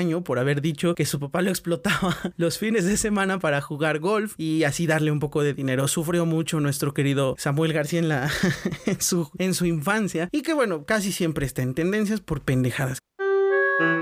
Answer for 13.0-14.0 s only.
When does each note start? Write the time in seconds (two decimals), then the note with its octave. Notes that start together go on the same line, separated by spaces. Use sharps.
13.19 G4
13.52 C#5
13.80 E3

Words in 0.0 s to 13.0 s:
año por haber dicho que su papá lo explotaba los fines de semana para jugar golf y así darle un poco de dinero. Sufrió mucho nuestro querido Samuel García en, la, en, su, infancia y que bueno, casi siempre está en tendencias por pendejadas